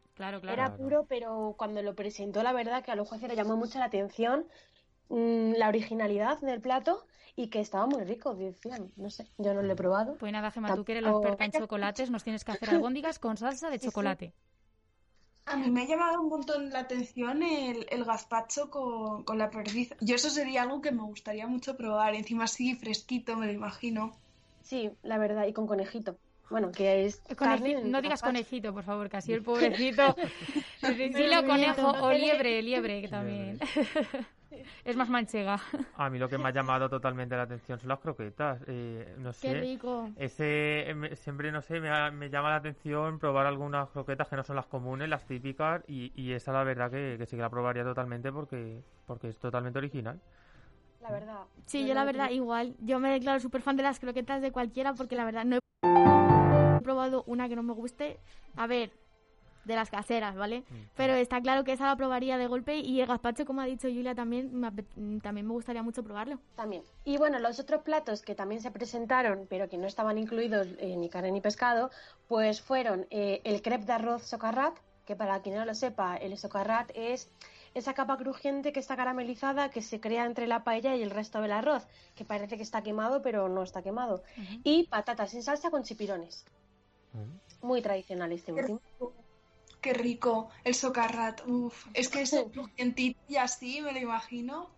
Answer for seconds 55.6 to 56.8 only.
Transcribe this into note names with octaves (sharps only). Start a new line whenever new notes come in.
F3 A5
G5
G2 A5
G1 A5
G1 D5